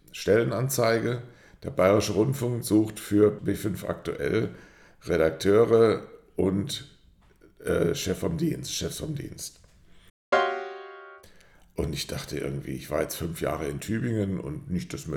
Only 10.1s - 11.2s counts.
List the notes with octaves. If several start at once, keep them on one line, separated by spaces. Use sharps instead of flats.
F#4 G4 C#5 D#5 F5 C6